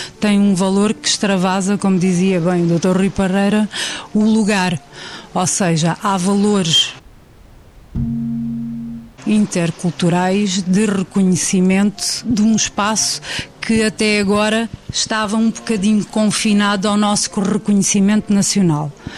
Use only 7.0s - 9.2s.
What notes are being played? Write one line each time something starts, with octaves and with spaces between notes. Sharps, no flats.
C#3 A#3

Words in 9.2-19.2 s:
interculturais de reconhecimento de um espaço que até agora estava um bocadinho confinado ao nosso reconhecimento nacional.